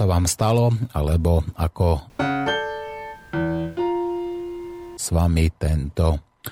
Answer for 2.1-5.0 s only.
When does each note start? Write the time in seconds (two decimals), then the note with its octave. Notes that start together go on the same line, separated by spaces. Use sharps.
2.19 C#3 F#5
2.46 A4 D5 G6 G7
3.33 E2
3.77 F4 A#5